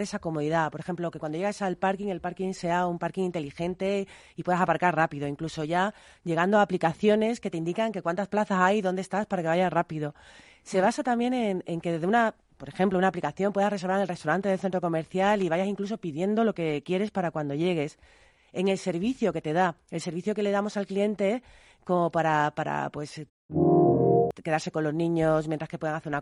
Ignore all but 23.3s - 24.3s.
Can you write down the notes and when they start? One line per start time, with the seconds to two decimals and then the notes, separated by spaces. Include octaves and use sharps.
23.53 F2 D#3 G3 C#4 F4
23.84 F2 C3 D#3 A#3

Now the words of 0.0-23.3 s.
esa comodidad. Por ejemplo, que cuando llegas al parking, el parking sea un parking inteligente y puedas aparcar rápido. Incluso ya llegando a aplicaciones que te indican que cuántas plazas hay, dónde estás para que vayas rápido. Se basa también en, en que desde una, por ejemplo, una aplicación puedas reservar en el restaurante del centro comercial y vayas incluso pidiendo lo que quieres para cuando llegues. En el servicio que te da, el servicio que le damos al cliente como para, para pues